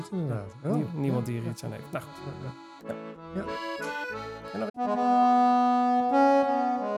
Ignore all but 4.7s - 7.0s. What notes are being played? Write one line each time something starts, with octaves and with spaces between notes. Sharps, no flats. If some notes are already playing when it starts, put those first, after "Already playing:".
B3
G#3
B3
C#4
B3
G#3